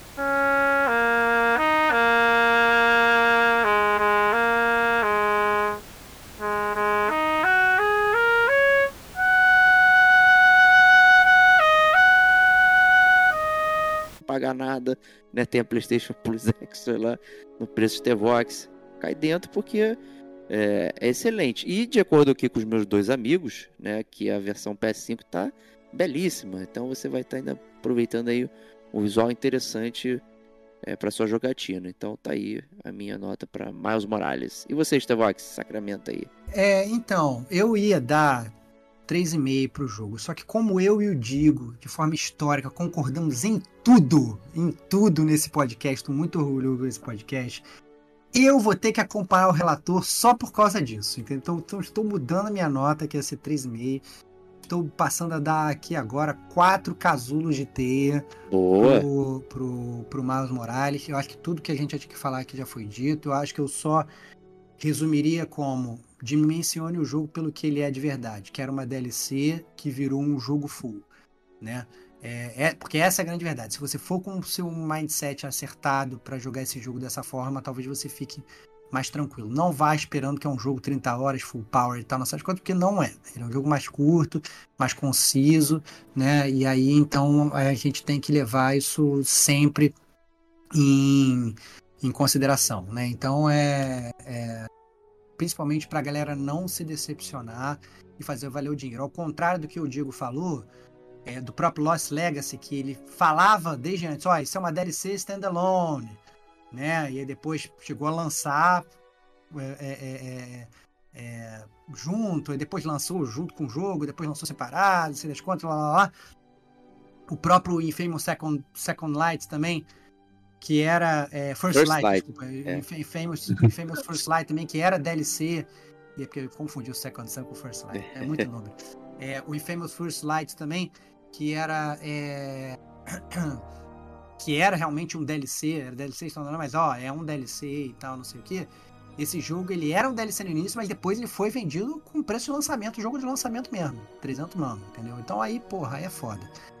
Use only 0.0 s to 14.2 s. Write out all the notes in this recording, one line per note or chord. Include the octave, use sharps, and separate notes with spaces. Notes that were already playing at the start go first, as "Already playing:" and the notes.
C#4
A#3
D#4
A#3
G#3
G#3
A#3
G#3
G#3
G#3
D#4
F#4
G#4
A#4
C#5
F#5
F#5
D#5
F#5
D#5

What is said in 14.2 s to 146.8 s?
pagar nada, né? Tem a PlayStation Plus Extra lá no preço de T-Vox, cai dentro porque é, é excelente. E de acordo aqui com os meus dois amigos, né? Que a versão PS5 tá belíssima. Então você vai estar ainda aproveitando aí um visual interessante é, para sua jogatina. Então tá aí a minha nota para Miles Morales. E você, Stevox, sacramento aí. É, então, eu ia dar 3,5 pro jogo. Só que como eu e o Digo, de forma histórica, concordamos em tudo, em tudo nesse podcast, muito orgulhoso desse podcast, eu vou ter que acompanhar o relator só por causa disso. Então, então estou mudando a minha nota, que ia ser 3,5. Estou passando a dar aqui agora quatro casulos de teia Boa. pro, pro, pro Miles Morales. Eu acho que tudo que a gente tinha que falar aqui já foi dito. Eu acho que eu só resumiria como dimensione o jogo pelo que ele é de verdade, que era uma DLC que virou um jogo full, né? É, é- porque essa é a grande verdade. Se você for com o seu mindset acertado para jogar esse jogo dessa forma, talvez você fique mais tranquilo. Não vá esperando que é um jogo 30 horas, full power e tal, nessas coisas, porque não é. Ele é um jogo mais curto, mais conciso, né? E aí então a gente tem que levar isso sempre em, em consideração, né? Então é, é principalmente para a galera não se decepcionar e fazer valer o dinheiro. Ao contrário do que o Diego falou, é, do próprio Lost Legacy, que ele falava desde antes, ó, isso é uma DLC standalone, né? E aí depois chegou a lançar é, é, é, é, junto, e depois lançou junto com o jogo, depois lançou separado, sei das contas, lá, lá, lá. O próprio Infamous Second, Second Light também, que era é, First, First Light, Light, desculpa, é. Inf- Infamous, Infamous First Light também, que era DLC, e é porque eu confundi o Second Sun com o First Light, é muito nome. É, o Infamous First Light também, que era é, que era realmente um DLC, era DLC standalone, mas ó, é um DLC e tal, não sei o que. Esse jogo ele era um DLC no início, mas depois ele foi vendido com preço de lançamento, jogo de lançamento mesmo, 300 mano, entendeu? Então aí, porra, aí é foda.